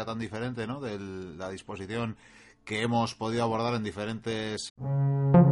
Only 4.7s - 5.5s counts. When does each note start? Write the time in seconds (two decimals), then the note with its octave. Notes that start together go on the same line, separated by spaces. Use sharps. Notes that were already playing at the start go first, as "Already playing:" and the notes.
4.81 C#3
5.34 F3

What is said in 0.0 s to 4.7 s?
tan diferente, ¿no? De la disposición que hemos podido abordar en diferentes